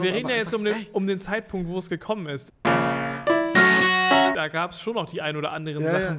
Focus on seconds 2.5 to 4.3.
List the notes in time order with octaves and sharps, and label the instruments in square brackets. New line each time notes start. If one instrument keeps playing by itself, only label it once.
[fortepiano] A#1 C#3
E4 D5
[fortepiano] F#3 F6 [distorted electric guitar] A3 C#4 [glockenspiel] A#6
[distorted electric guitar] F#4
[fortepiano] C#4 E5 A#5